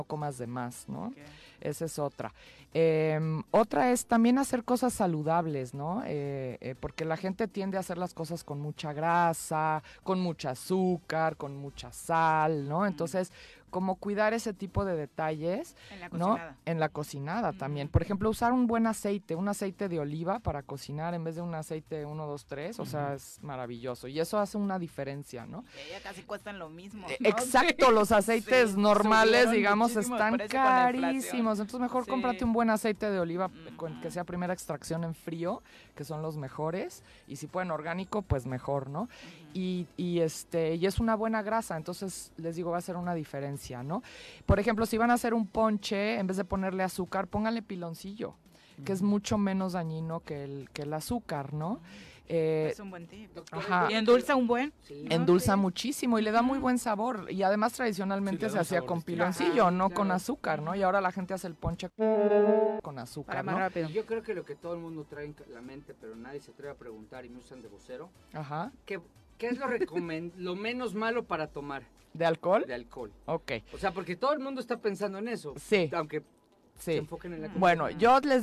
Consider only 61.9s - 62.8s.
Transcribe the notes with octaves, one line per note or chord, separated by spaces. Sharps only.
A3
G#3
G#3
A3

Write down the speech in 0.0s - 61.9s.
comas de más, ¿no? Esa es otra. Em, otra es también hacer cosas saludables, ¿no? Eh, eh, porque la gente tiende a hacer las cosas con mucha grasa, con mucha azúcar, con mucha sal, ¿no? Entonces, como cuidar ese tipo de detalles, En la ¿no? cocinada. En la cocinada también. Por ejemplo, usar un buen aceite, un aceite de oliva para cocinar en vez de un aceite 1, 2, 3, o sea, es maravilloso. Y eso hace una diferencia, ¿no? Que ya casi cuestan lo mismo. Eh, ¿no? Exacto, Sí, los aceites sí, normales, subieron digamos, están carísimos. Entonces mejor Sí. cómprate un buen aceite de oliva con- que sea primera extracción en frío, que son los mejores. Y si pueden orgánico, pues mejor, ¿no? y, y, este, y es una buena grasa, entonces les digo, va a ser una diferencia, ¿no? Por ejemplo, si van a hacer un ponche, en vez de ponerle azúcar, pónganle piloncillo, que es mucho menos dañino que el, que el azúcar, ¿no? Eh, Es un buen tip. Ajá. ¿Y endulza un buen? Endulza muchísimo y le da muy buen sabor. Y además tradicionalmente Sí, se hacía con piloncillo, Ajá, no claro. con azúcar, ¿no? Y ahora la gente hace el ponche